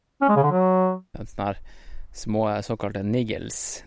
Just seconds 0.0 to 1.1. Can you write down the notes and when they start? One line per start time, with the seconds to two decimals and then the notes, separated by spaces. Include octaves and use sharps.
0.22 C#4
0.29 G#3
0.36 C#3
0.43 D3
0.51 F#3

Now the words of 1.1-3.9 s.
Sånne her små såkalte niggles.